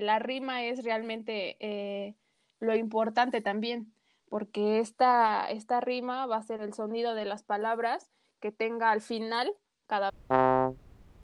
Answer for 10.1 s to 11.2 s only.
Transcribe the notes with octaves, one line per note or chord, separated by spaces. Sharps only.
C3